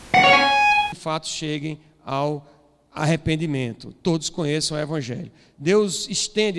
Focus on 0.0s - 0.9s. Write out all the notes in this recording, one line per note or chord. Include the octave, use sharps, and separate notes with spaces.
F#5
C#5
G#5